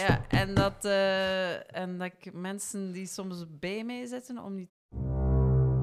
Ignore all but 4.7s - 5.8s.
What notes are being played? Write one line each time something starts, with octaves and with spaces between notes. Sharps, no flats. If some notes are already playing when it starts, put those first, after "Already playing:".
C2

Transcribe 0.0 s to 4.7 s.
Ja, en dat, uh, en dat ik mensen die soms bij mij zitten, om niet